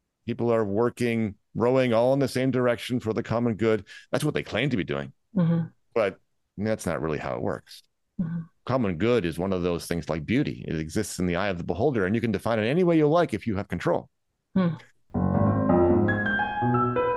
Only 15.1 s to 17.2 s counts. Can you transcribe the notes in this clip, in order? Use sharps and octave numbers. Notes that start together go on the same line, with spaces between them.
F#1
G#1
C4
F2
G#2
G#6
G6
G#5
B2
E6
B4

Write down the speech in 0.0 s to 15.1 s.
people are working rowing all in the same direction for the common good that's what they claim to be doing mm-hmm. but that's not really how it works mm-hmm common good is one of those things like beauty. It exists in the eye of the beholder, and you can define it any way you like if you have control. Hmm.